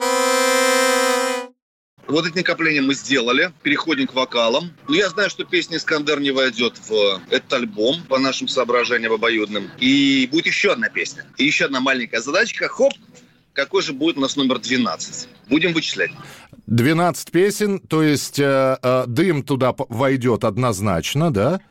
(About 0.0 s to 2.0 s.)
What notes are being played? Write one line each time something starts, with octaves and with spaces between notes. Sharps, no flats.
B3 C4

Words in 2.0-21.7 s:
Вот эти накопления мы сделали. Переходим к вокалам. Но я знаю, что песня «Искандер» не войдет в этот альбом по нашим соображениям обоюдным. И будет еще одна песня. И еще одна маленькая задачка. Хоп, какой же будет у нас номер 12. Будем вычислять. 12 песен, то есть э, э, дым туда войдет однозначно, да?